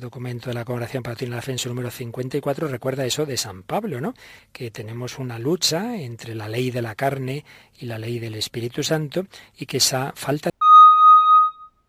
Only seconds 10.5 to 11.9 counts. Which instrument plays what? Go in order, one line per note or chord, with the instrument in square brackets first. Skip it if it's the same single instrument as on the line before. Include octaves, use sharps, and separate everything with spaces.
[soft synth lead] D#6